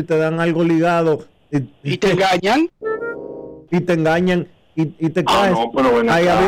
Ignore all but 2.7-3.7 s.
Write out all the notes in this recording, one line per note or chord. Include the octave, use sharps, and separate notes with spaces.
C#2 C3 D#3 A4
A#4